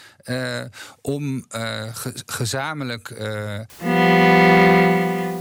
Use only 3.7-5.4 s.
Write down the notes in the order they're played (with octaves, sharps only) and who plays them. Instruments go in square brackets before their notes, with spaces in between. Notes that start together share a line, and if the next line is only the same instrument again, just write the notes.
[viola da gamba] F3 G3 B3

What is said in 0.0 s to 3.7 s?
uh, om uh, ge gezamenlijk